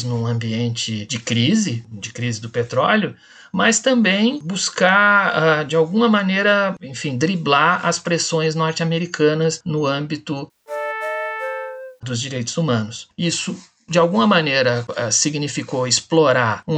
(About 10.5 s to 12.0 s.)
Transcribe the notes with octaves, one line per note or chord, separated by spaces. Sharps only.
A4 D5
D#5
C5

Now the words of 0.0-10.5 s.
num ambiente de crise, de crise do petróleo, mas também buscar, ah, de alguma maneira, enfim, driblar as pressões norte-americanas no âmbito